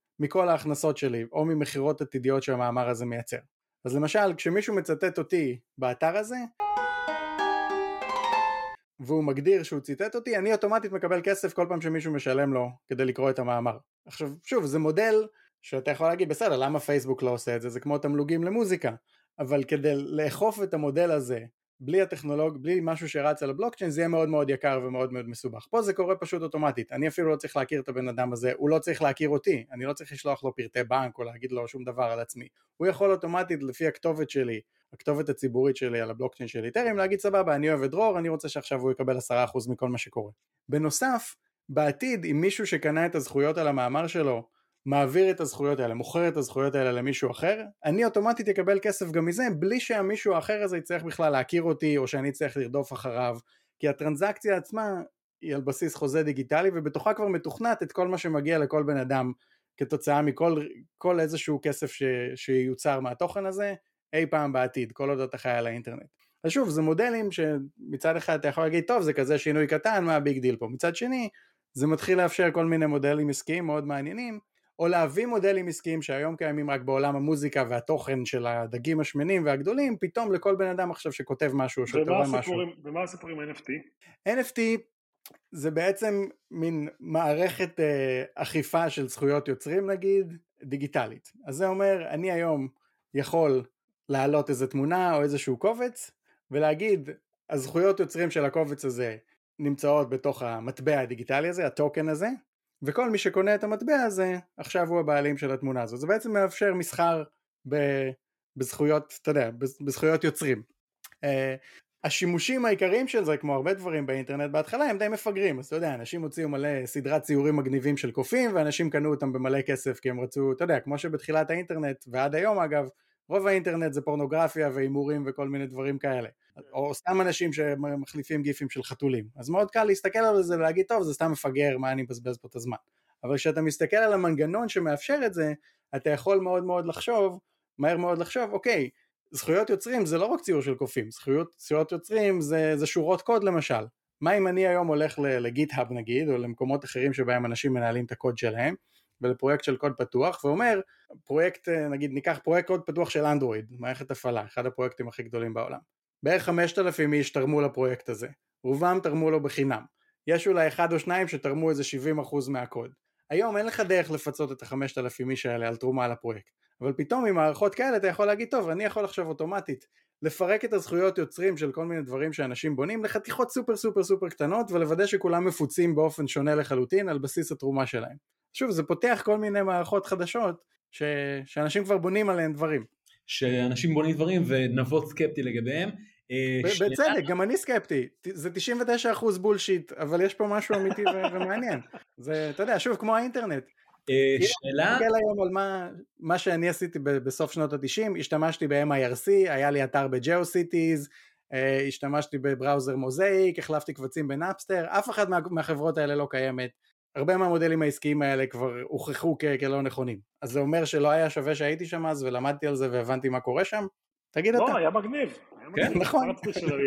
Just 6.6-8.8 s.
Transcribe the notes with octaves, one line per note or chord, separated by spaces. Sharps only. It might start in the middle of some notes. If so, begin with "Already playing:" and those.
Already playing: G#4
B4
D#4
G4 G#5
G4
C5
C6
B5
A#5
C5 A5